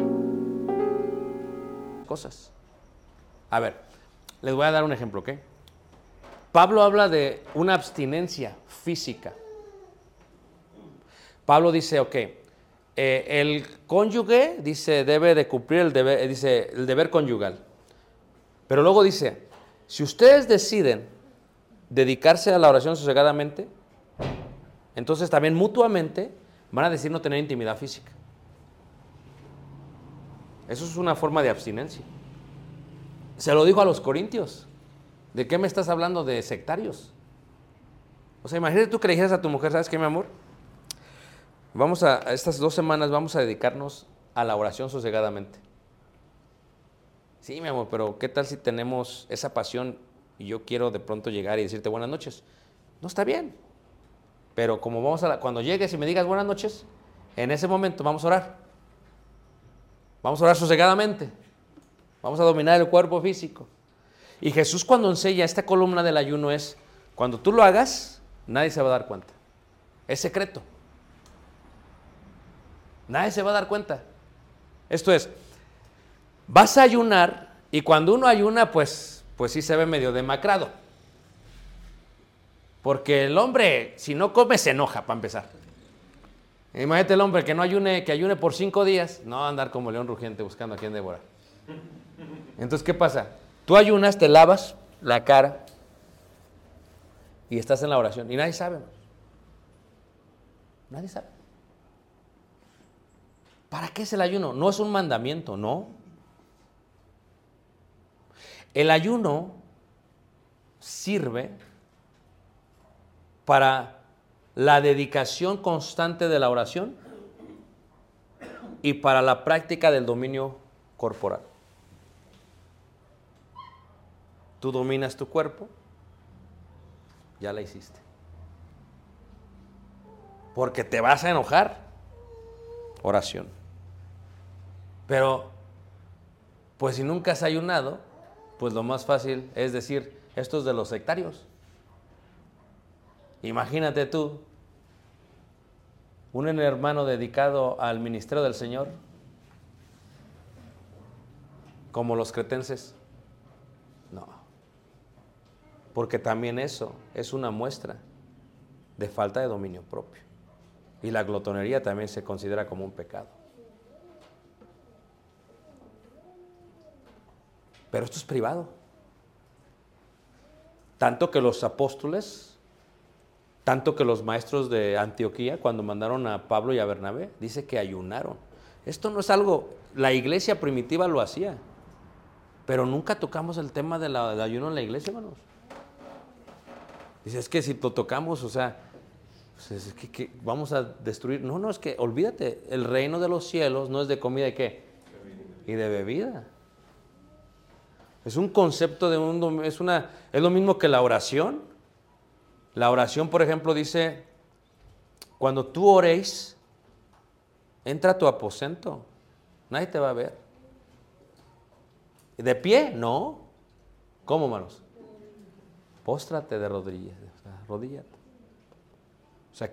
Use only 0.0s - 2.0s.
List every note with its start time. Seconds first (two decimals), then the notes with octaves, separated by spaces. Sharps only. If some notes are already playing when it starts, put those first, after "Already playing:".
Already playing: B2 F#3 A#3 C#4 G4
0.68 G4
0.79 G#4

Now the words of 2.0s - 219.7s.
cosas. A ver, les voy a dar un ejemplo, ¿ok? Pablo habla de una abstinencia física. Pablo dice, ok, eh, el cónyuge dice debe de cumplir el deber, dice, el deber conyugal. Pero luego dice, si ustedes deciden dedicarse a la oración sosegadamente, entonces también mutuamente van a decir no tener intimidad física. Eso es una forma de abstinencia. Se lo dijo a los corintios. ¿De qué me estás hablando de sectarios? O sea, imagínate tú que le dijeras a tu mujer, ¿sabes qué, mi amor? Vamos a, estas dos semanas vamos a dedicarnos a la oración sosegadamente. Sí, mi amor, pero ¿qué tal si tenemos esa pasión y yo quiero de pronto llegar y decirte buenas noches? No está bien. Pero como vamos a la- cuando llegues y me digas buenas noches, en ese momento vamos a orar. Vamos a orar sosegadamente. Vamos a dominar el cuerpo físico. Y Jesús cuando enseña esta columna del ayuno es, cuando tú lo hagas, nadie se va a dar cuenta. Es secreto. Nadie se va a dar cuenta. Esto es, vas a ayunar y cuando uno ayuna, pues, pues sí se ve medio demacrado. Porque el hombre, si no come, se enoja para empezar. Imagínate el hombre que no ayune, que ayune por cinco días, no va a andar como león rugiente buscando a quien devorar. Entonces, ¿qué pasa? Tú ayunas, te lavas la cara y estás en la oración y nadie sabe. Nadie sabe. ¿Para qué es el ayuno? No es un mandamiento, no. El ayuno sirve para la dedicación constante de la oración y para la práctica del dominio corporal. Tú dominas tu cuerpo, ya la hiciste. Porque te vas a enojar. Oración. Pero, pues si nunca has ayunado, pues lo más fácil es decir, esto es de los sectarios. Imagínate tú, un hermano dedicado al ministerio del Señor, como los cretenses. No. Porque también eso es una muestra de falta de dominio propio. Y la glotonería también se considera como un pecado. Pero esto es privado. Tanto que los apóstoles, tanto que los maestros de Antioquía, cuando mandaron a Pablo y a Bernabé, dice que ayunaron. Esto no es algo, la iglesia primitiva lo hacía, pero nunca tocamos el tema del ayuno en la iglesia, hermanos. Dice, es que si lo tocamos, o sea, pues es que, vamos a destruir. No, no, es que olvídate, el reino de los cielos no es de comida y qué? Y de bebida. Es un concepto de un es una es lo mismo que la oración. La oración, por ejemplo, dice cuando tú oréis, entra a tu aposento. Nadie te va a ver. ¿De pie? No. ¿Cómo, manos? Póstrate de rodillas, o sea. O sea,